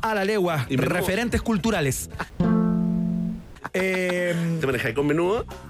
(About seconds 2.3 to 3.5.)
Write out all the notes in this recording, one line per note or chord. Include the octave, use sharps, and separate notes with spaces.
F3 A3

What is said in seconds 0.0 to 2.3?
a la legua. Y. Referentes culturales.